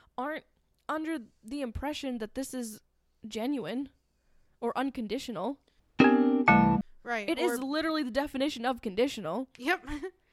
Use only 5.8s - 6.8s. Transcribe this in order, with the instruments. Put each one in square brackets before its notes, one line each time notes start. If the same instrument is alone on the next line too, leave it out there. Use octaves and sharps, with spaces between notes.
[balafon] B3 G4 [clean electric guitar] C4 D4 A#4
[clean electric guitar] C2 E3 A5 [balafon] G3 A3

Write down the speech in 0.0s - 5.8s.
aren't under the impression that this is genuine or unconditional.